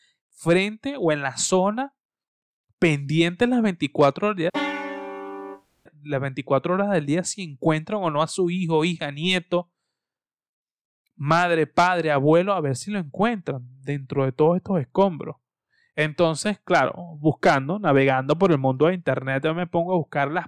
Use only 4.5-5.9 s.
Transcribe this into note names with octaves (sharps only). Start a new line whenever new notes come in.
G3 C#4 D4